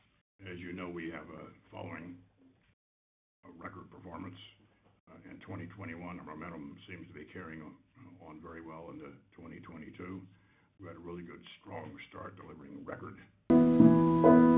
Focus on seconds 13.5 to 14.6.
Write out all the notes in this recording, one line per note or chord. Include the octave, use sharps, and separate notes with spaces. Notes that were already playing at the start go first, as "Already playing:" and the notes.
Already playing: E3 B3 E4 B4
E3
B3 E4 B4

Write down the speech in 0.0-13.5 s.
As you know, we have a following a record performance Uh, in 2021. Our momentum seems to be carrying on very well into 2022. We had a really good, strong start delivering record